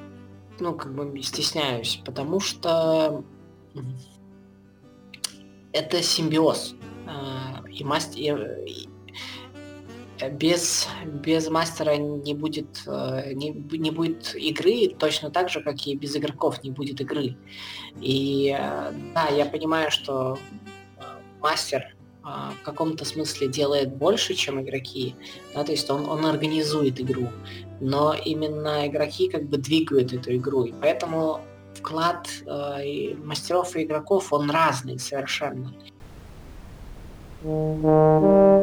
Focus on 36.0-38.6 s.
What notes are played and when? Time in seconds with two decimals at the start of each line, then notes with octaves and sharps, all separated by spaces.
37.44 D#3
37.83 D#3
38.21 G3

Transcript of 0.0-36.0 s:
ну, как бы стесняюсь, потому что это симбиоз. И мастер, без, без мастера не будет, не, не будет игры, точно так же, как и без игроков не будет игры. И да, я понимаю, что мастер а, в каком-то смысле делает больше, чем игроки, да, то есть он, он организует игру, но именно игроки как бы двигают эту игру, и поэтому вклад э, мастеров и игроков, он разный совершенно.